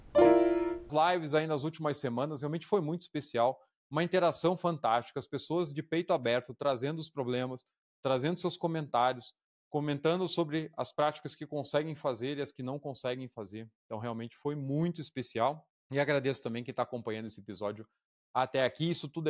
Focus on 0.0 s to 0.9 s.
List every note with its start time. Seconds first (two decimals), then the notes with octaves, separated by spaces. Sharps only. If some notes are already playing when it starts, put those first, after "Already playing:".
0.15 D5
0.18 F4
0.21 A#4
0.24 E4